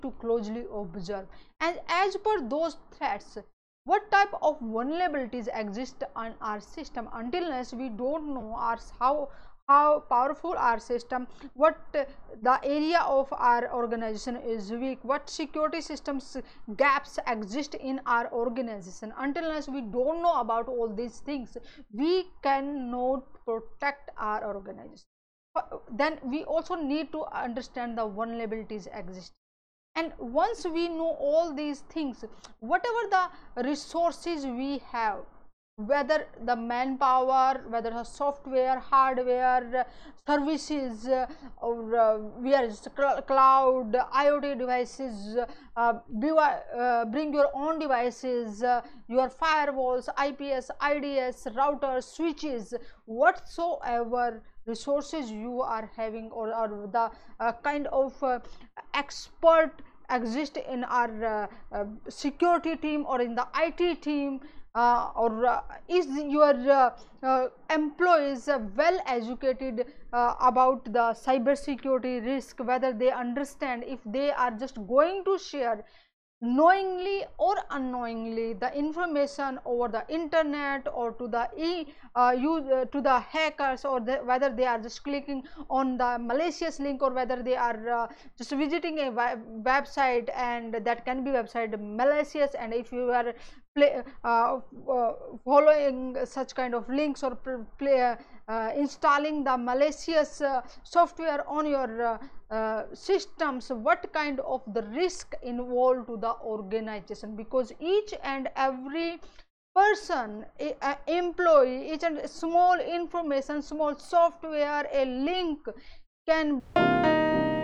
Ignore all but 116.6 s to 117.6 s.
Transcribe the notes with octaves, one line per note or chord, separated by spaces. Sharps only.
C3 E3 G3 A#3 D4 F4
D#4
C3 E3 G3 A#3 D4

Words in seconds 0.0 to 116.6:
to closely observe. And as per those threats what type of vulnerabilities exist on our system? Until unless we don't know our how how powerful our system what the area of our organization is weak what security systems gaps exist in our organization. Until unless we don't know about all these things. We cannot protect our organization. Then we also need to understand the vulnerabilities exist and once we know all these things whatever the resources we have whether the manpower whether the software hardware services uh, or uh, we are cloud iot devices uh, uh, bring your own devices uh, your firewalls ips ids routers switches whatsoever resources you are having or, or the uh, kind of expert exist in our uh, uh, security team or in the IT team uh, or uh, is your uh, uh, employees well educated about the cyber security risk whether they understand if they are just going to share knowingly or unknowingly the information over the internet or to the e uh, uh, to the hackers or the, whether they are just clicking on the malicious link or whether they are uh, just visiting a website and that can be website malicious. And if you are play, uh, uh, following such kind of links or play, uh, installing the malicious software on your systems what kind of the risk involved to the organization? Because each and every person a, employee each and small information small software a link can